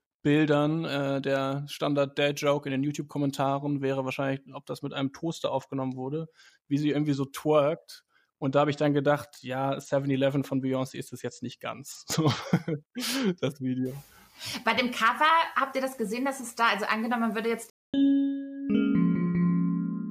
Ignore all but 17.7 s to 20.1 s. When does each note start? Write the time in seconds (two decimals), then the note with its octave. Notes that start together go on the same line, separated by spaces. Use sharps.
17.94 C#4
18.70 G#3
18.74 A#3
18.95 F3
19.15 F3
19.35 F3